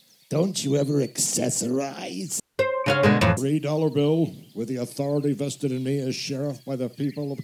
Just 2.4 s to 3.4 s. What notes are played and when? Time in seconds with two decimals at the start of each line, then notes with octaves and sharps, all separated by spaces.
2.59 C5
2.86 C#3 C#4 F5
3.03 B2 D3 G#3
3.21 F2 A2 E3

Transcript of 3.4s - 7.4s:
Three dollar bill with the authority vested in me as sheriff by the people of